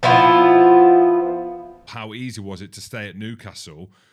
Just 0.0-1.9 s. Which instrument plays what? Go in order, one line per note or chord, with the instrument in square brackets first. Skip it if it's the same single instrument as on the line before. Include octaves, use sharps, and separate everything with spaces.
[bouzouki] F3 B3 E4 F4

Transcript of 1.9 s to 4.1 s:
how easy was it to stay at Newcastle?